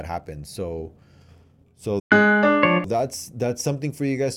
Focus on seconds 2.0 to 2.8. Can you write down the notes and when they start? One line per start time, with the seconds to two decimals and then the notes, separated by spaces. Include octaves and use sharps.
2.12 G#3 F#6
2.43 D4
2.63 F3 C#5